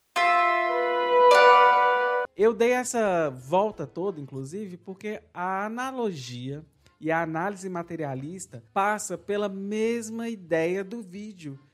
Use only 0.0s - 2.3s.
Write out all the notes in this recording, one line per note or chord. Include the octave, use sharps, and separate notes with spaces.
F4 E5
B4
D5 F5 F#5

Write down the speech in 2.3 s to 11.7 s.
Eu dei essa volta toda, inclusive, porque a analogia e a análise materialista passa pela mesma ideia do vídeo